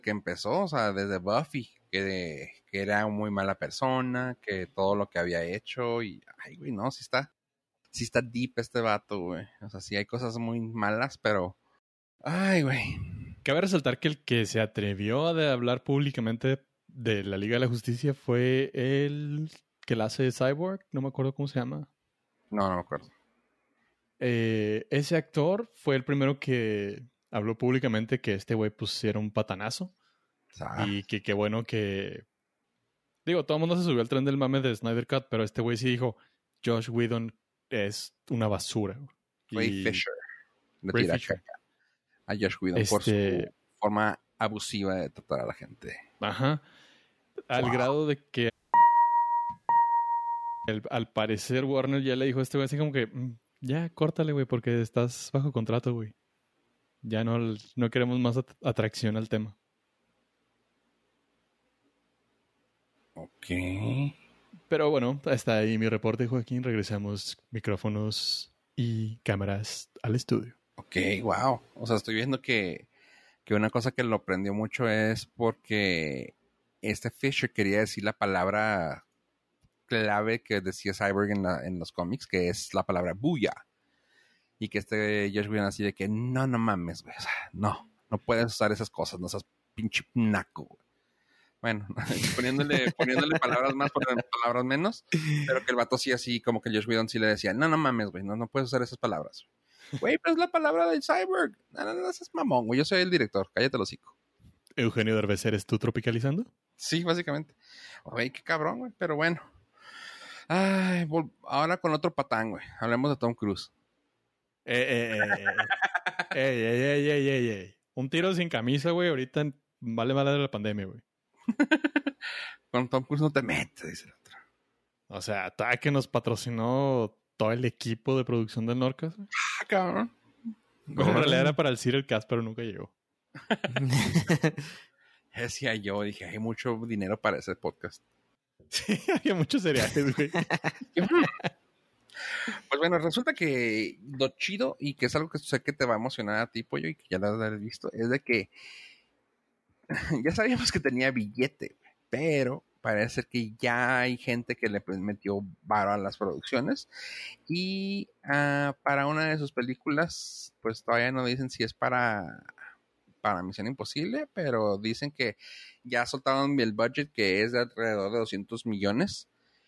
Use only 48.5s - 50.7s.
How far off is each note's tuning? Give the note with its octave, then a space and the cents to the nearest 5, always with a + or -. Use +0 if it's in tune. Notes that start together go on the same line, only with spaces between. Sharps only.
A#5 +30
A#5 +15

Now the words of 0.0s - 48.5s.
que empezó, o sea, desde Buffy, que, que era muy mala persona, que todo lo que había hecho y ay, güey, no, sí está sí está deep este vato, güey. O sea, sí hay cosas muy malas, pero ay, güey. Cabe resaltar que el que se atrevió a de hablar públicamente de la Liga de la Justicia fue el que la hace Cyborg, no me acuerdo cómo se llama. No, no me acuerdo. Eh, ese actor fue el primero que habló públicamente que este güey pues era un patanazo y que qué bueno que... Digo, todo el mundo se subió al tren del mame de Snyder Cut, pero este güey sí dijo, Josh Whedon es una basura. Ray Y- Fisher le Ray tira Fisher. a Josh Whedon por Este- su forma abusiva de tratar a la gente. Ajá. Al Wow. grado de que